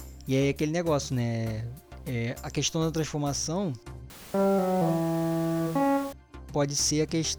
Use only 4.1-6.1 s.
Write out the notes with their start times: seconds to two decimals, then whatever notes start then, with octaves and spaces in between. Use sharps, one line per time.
4.34 G3
4.58 F#3
4.81 E3
5.75 C#4